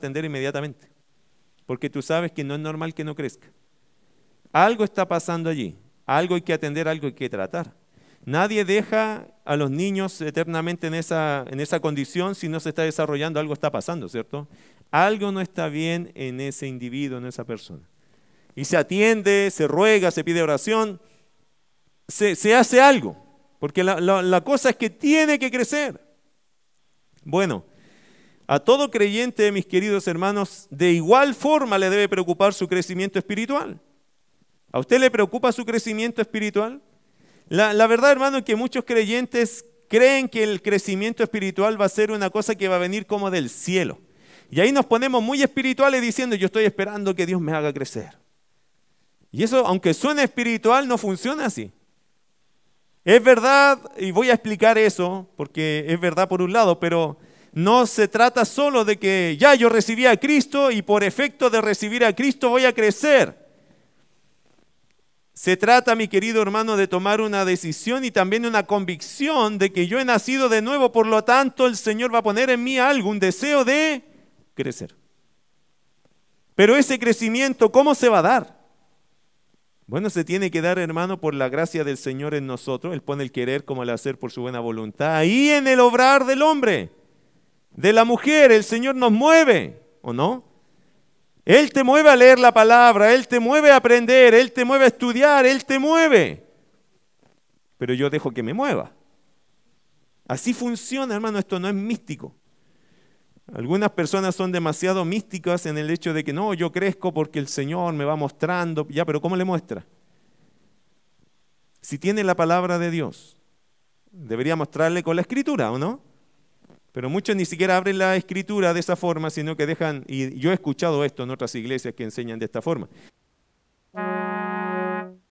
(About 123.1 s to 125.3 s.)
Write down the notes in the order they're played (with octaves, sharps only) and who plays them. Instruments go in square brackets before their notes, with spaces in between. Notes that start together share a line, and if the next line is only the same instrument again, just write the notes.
[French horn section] F#3 [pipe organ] G#3